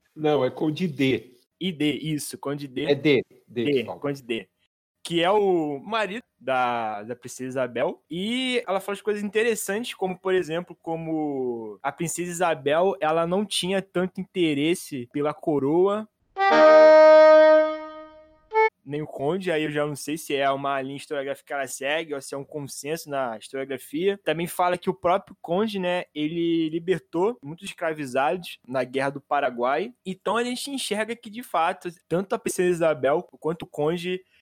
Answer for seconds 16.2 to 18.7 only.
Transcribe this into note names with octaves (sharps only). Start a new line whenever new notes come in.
G4
A#3 D#4
A4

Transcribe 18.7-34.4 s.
nem o conde, aí eu já não sei se é uma linha historiográfica que ela segue ou se é um consenso na historiografia. Também fala que o próprio conde, né, ele libertou muitos escravizados na Guerra do Paraguai. Então a gente enxerga que, de fato, tanto a princesa Isabel quanto o conde,